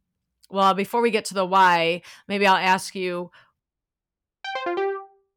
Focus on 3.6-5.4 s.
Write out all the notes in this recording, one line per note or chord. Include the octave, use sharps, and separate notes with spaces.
G5
C5
F4
G4